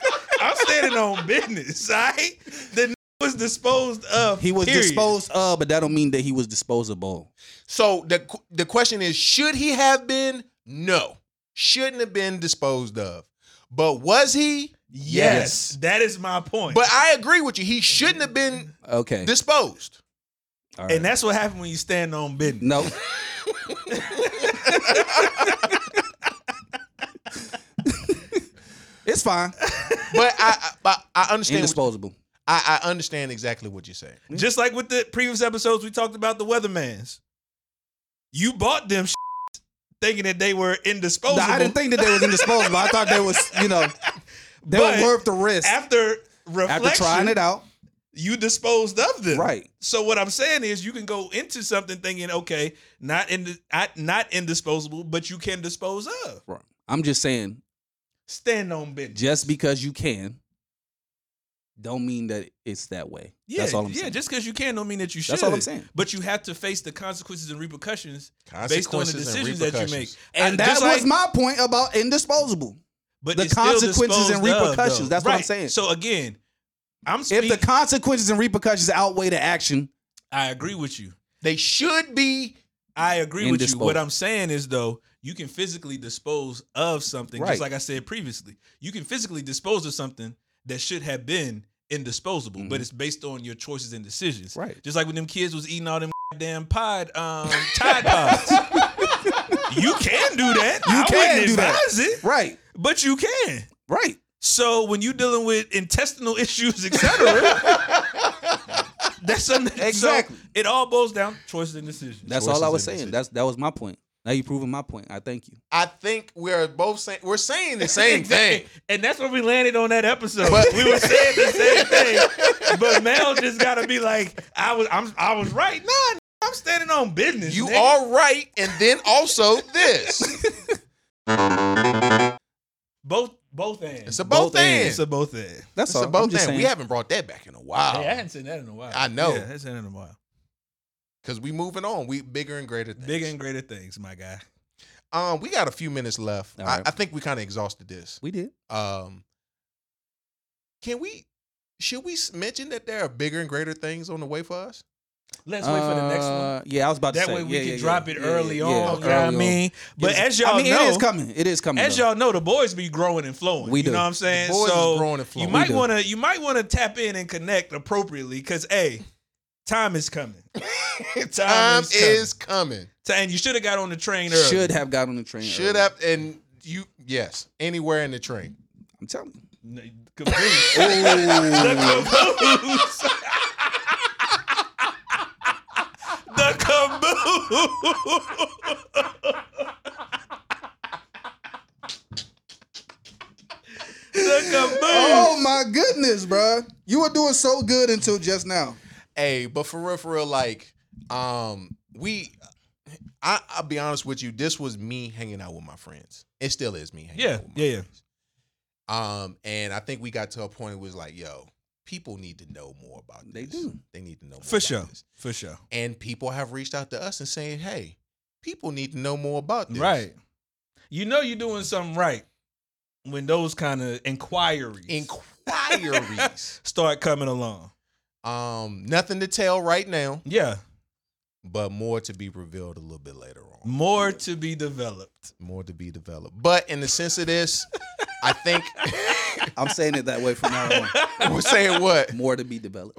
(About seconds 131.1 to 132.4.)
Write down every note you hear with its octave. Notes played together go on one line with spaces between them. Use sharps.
A2
G2
F#2
G2
A2
B2
A2
B2
A2
B2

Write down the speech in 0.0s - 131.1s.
I'm standing on business. All right? The n- was disposed of. He was period. disposed of, but that don't mean that he was disposable. So the the question is, should he have been? No, shouldn't have been disposed of. But was he? Yes, That is my point. But I agree with you. He shouldn't have been Okay. disposed. All right. and that's what happened when you stand on business. no. it's fine. But I I, I understand. What, Indisposable. I, I understand exactly what you're saying. Just like with the previous episodes, we talked about the Weathermans. You bought them thinking that they were indisposable. No, I didn't think that they was indisposable. I thought they was, you know, they But were worth the risk. after reflection, After trying it out, you disposed of them. Right. So what I'm saying is you can go into something thinking, okay, not in not, not indisposable, but you can dispose of. right. I'm just saying, Stand on business. just because you can, don't mean that it's that way. Yeah, That's all I'm yeah. saying. Just because you can don't mean that you should. That's all I'm saying. But you have to face the consequences and repercussions based on the decisions that you make. and I- that was like- my point about indisposable. but the consequences and disposed of, repercussions. though. That's what I'm saying. So again, I'm If the consequences and repercussions outweigh the action, I agree with you. They should be. I agree with you. What I'm saying is though, you can physically dispose of something, Right. just like I said previously. You can physically dispose of something that should have been indisposable, but it's based on your choices and decisions. Mm-hmm. Right. Just like when them kids was eating all them damn pod um Tide Pods. you can do that. You I can wouldn't do that. it, right, but you can. right. So when you're dealing with intestinal issues, etc., that's something. Exactly. So it all boils down choices and decisions. That's Choices all I was saying. decisions. That's that was my point. Now you're proving my point. I thank you. I think we're both saying we're saying the same thing. And that's where we landed on that episode. But- we were saying the same thing. But Mel just gotta be like, I was I'm I was right. Nah, I'm standing on business. You nigga. are right, and then also this.